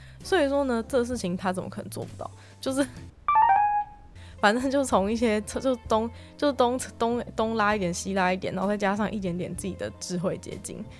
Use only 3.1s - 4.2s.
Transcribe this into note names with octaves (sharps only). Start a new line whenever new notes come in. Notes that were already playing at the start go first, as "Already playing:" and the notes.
D6
A5
A#5
G5
G#5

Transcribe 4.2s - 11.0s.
反正就从一些就东就东东东拉一点，西拉一点，然后再加上一点点自己的智慧结晶，